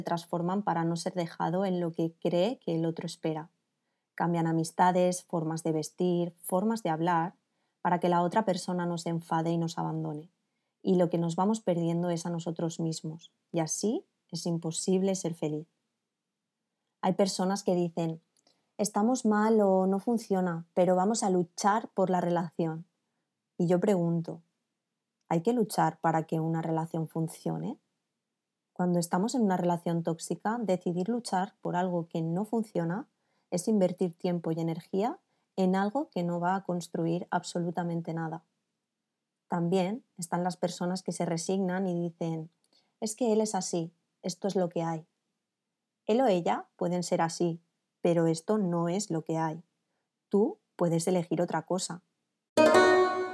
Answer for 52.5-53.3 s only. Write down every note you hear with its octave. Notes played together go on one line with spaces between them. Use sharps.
D#4
F4
F#4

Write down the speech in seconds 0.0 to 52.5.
transforman para no ser dejado en lo que cree que el otro espera. Cambian amistades, formas de vestir, formas de hablar, para que la otra persona no se enfade y nos abandone. Y lo que nos vamos perdiendo es a nosotros mismos, y así es imposible ser feliz. Hay personas que dicen, estamos mal o no funciona, pero vamos a luchar por la relación. Y yo pregunto, ¿hay que luchar para que una relación funcione? Cuando estamos en una relación tóxica, decidir luchar por algo que no funciona es invertir tiempo y energía en algo que no va a construir absolutamente nada. También están las personas que se resignan y dicen, es que él es así, esto es lo que hay. Él o ella pueden ser así, pero esto no es lo que hay. Tú puedes elegir otra cosa.